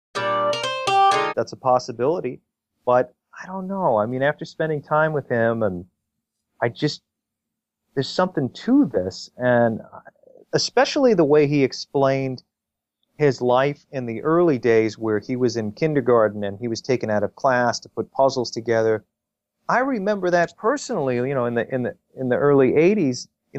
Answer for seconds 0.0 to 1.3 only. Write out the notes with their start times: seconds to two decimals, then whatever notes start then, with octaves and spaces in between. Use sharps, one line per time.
0.15 A#2 G3 D4 D5
0.53 A#4
0.63 C5
0.87 G4
1.11 D3 G#3 D#4 F4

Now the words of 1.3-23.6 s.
That's a possibility. But I don't know. I mean, after spending time with him, and I just there's something to this, and especially the way he explained his life in the early days where he was in kindergarten and he was taken out of class to put puzzles together. I remember that personally, you know, in the in the in the early '80s, you